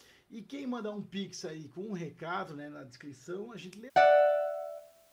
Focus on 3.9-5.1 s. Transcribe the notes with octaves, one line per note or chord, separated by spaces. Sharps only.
D5 E5 F#5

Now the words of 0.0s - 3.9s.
E quem mandar um pix aí com um recado né, na descrição, a gente lê